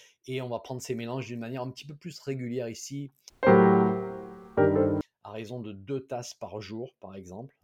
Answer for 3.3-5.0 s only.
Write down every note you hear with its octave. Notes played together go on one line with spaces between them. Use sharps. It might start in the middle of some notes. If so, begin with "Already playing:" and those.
C5
A2 F#3 G4 A#4
G2 D#3 G3 G4 A#4
A4 C5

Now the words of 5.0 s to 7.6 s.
à raison de deux tasses par jour, par exemple.